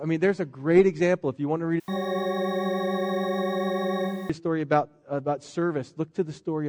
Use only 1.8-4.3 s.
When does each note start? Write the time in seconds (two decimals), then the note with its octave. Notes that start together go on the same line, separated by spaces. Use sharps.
1.88 F#3 G3 C#5 A#6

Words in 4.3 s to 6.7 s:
a story about, about service, look to the story